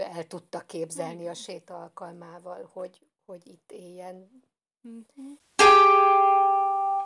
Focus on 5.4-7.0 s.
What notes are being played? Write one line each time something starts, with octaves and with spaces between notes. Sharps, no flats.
G4 G#4 G5